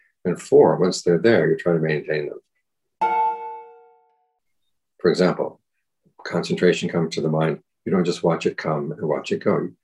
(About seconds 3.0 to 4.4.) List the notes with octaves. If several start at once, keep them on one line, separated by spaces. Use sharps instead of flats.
A#4 F#5 A5